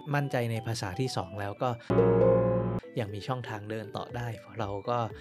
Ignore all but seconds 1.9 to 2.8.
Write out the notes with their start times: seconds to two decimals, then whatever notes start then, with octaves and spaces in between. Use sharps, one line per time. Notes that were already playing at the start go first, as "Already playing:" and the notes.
Already playing: A#1 A#2 F#3 C#4 G#4
1.98 A#4
2.21 C5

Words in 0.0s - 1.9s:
มั่นใจในภาษาที่ 2 แล้วก็